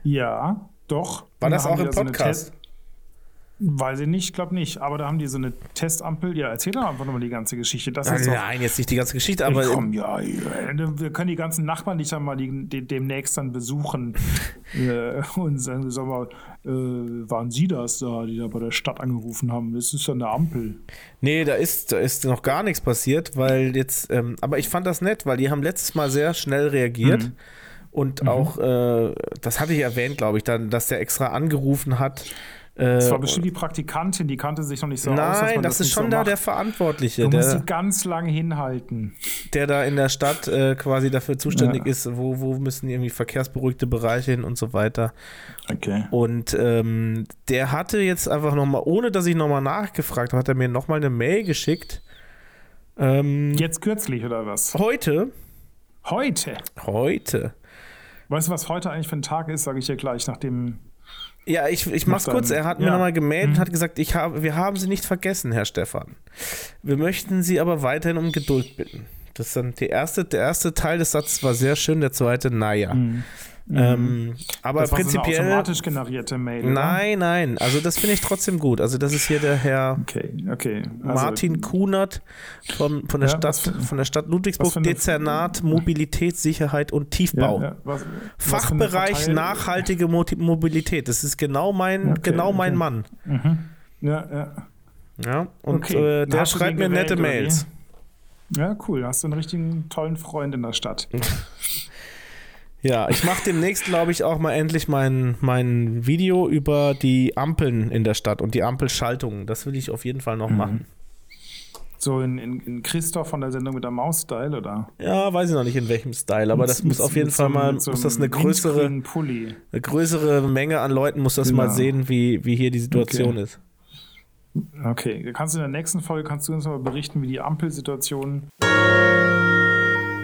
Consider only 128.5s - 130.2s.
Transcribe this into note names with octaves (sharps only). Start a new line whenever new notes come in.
G#2 F3 A#4 C#5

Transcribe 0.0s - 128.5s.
Ja, doch. War das auch im Podcast? So Weiß ich nicht, glaube nicht. Aber da haben die so eine Testampel. Ja, erzähl doch einfach nochmal die ganze Geschichte. Das nein, nein, jetzt nicht die ganze Geschichte, aber. Komm, ja, wir können die ganzen Nachbarn nicht einmal die, die, demnächst dann besuchen äh, und sagen, sag mal, äh, waren Sie das da, die da bei der Stadt angerufen haben? Das ist ja eine Ampel. Nee, da ist, da ist noch gar nichts passiert, weil jetzt, ähm, aber ich fand das nett, weil die haben letztes Mal sehr schnell reagiert. Mhm. Und mhm. auch, äh, das hatte ich erwähnt, glaube ich, dann, dass der extra angerufen hat das war äh, bestimmt die Praktikantin, die kannte sich noch nicht so nein, aus. Nein, das, das ist schon so da macht. der Verantwortliche. Du der, musst sie ganz lange hinhalten. Der da in der Stadt äh, quasi dafür zuständig ja. ist, wo, wo müssen irgendwie verkehrsberuhigte Bereiche hin und so weiter. Okay. Und ähm, der hatte jetzt einfach nochmal, ohne dass ich nochmal nachgefragt habe, hat er mir nochmal eine Mail geschickt. Ähm, jetzt kürzlich oder was? Heute. Heute? Heute. Weißt du, was heute eigentlich für ein Tag ist, sage ich dir gleich, nachdem ja, ich, ich mach's Mach kurz. Er hat ja. mir nochmal gemeldet und mhm. hat gesagt, ich habe, wir haben Sie nicht vergessen, Herr Stefan. Wir möchten Sie aber weiterhin um Geduld bitten. Das dann die erste, der erste Teil des Satzes war sehr schön, der zweite, naja. Mhm. Ähm, aber das prinzipiell. So eine automatisch generierte Mail. Nein, nein. Also das finde ich trotzdem gut. Also das ist hier der Herr okay, okay. Also, Martin Kunert vom, von, der ja, Stadt, für, von der Stadt Ludwigsburg, Dezernat Mobilität, Sicherheit und Tiefbau. Ja, ja. Was, Fachbereich nachhaltige Mobilität. Das ist genau mein, okay, genau mein. Mann. Mhm. Ja, ja. Ja, und okay. äh, der schreibt mir nette Mails. Ja, cool. Hast du einen richtigen tollen Freund in der Stadt. Ja, ich mache demnächst, glaube ich, auch mal endlich mein, mein Video über die Ampeln in der Stadt und die Ampelschaltungen. Das will ich auf jeden Fall noch mhm. machen. So in, in, in Christoph von der Sendung mit der Maus-Style, oder? Ja, weiß ich noch nicht in welchem Style, aber das muss auf jeden Fall so, mal, muss das eine größere, eine größere Menge an Leuten muss das genau. mal sehen, wie, wie hier die Situation okay. ist. Okay, kannst du in der nächsten Folge kannst du uns mal berichten, wie die Ampelsituation.